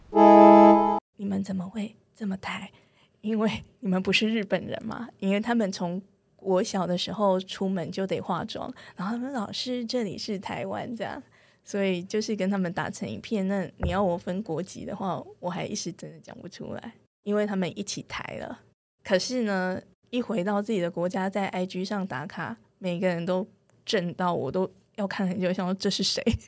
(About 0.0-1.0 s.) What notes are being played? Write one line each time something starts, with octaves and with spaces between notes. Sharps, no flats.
G#3 E4 G#4 A4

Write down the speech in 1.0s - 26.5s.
你们怎么会这么抬？因为你们不是日本人嘛？因为他们从我小的时候出门就得化妆，然后他们老师这里是台湾这样。所以就是跟他们打成一片。那你要我分国籍的话，我还一时真的讲不出来，因为他们一起台了。可是呢，一回到自己的国家，在 IG 上打卡，每个人都 震到，我都要看很久，想说这是谁？